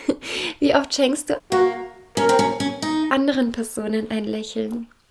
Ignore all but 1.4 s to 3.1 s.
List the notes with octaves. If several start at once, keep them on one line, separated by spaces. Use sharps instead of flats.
A#3 F#4
C#4 A#4
C4
C#4
C#4
D#4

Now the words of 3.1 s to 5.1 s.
anderen Personen ein Lächeln?